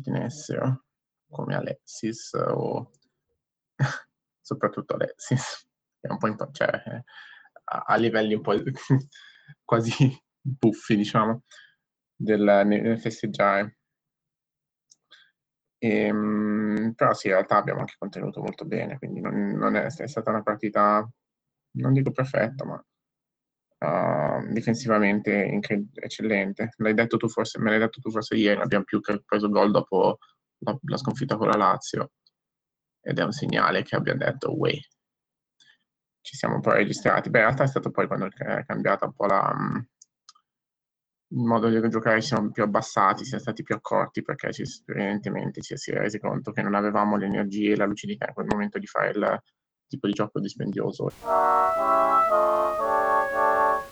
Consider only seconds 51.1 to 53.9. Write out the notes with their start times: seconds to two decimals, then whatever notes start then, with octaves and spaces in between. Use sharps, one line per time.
51.25 A#3 D4 F#4 E5
51.77 G#3 C#4 E4 G4
52.29 A3 C#4 F4 D#5
52.80 A3 D4 G4 C#5
53.32 A3 D4 G4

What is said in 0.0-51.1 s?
tenessero, come Alexis o soprattutto Alexis, che è un po' imp- cioè, a, a, livelli un po' quasi buffi, diciamo, del, nel festeggiare. E, ehm, però sì, in realtà abbiamo anche contenuto molto bene, quindi non, non è, è, stata una partita, non dico perfetta, ma uh, difensivamente incred- eccellente. L'hai detto tu forse, me l'hai detto tu forse ieri, abbiamo più che preso gol dopo la, la sconfitta con la Lazio ed è un segnale che abbia detto, way, ci siamo un po' registrati. Beh, in realtà è stato poi quando è cambiata un po' la il modo di giocare si siamo più abbassati, siamo stati più accorti perché ci, evidentemente ci si è resi conto che non avevamo le energie e la lucidità in quel momento di fare il tipo di gioco dispendioso